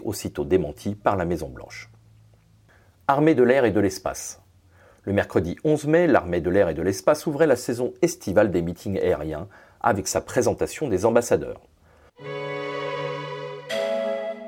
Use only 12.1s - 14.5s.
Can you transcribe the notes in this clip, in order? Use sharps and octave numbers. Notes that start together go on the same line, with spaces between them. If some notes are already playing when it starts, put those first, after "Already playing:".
D3 G#4 B4 C#5
G#3 A#3 G#4 C#5 E5